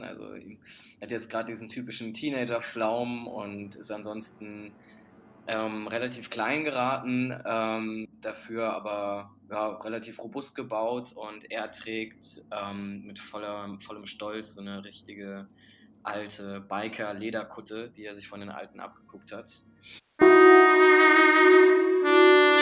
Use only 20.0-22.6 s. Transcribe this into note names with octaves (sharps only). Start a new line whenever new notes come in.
D#4 E4 F#4
D4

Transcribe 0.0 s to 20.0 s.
Also er hat jetzt gerade diesen typischen Teenager-Flaum und ist ansonsten ähm, relativ klein geraten, ähm, dafür aber ja, relativ robust gebaut und er trägt ähm, mit voller, vollem Stolz so eine richtige alte Biker-Lederkutte, die er sich von den Alten abgeguckt hat.